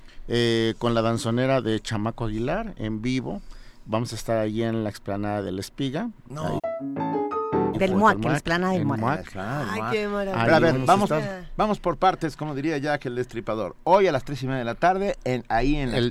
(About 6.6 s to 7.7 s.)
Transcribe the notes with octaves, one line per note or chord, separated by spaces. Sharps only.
E5
C#3
A1 A5
D4 G#4
A4 D#6
E2 B2 G3 D4 A4 A5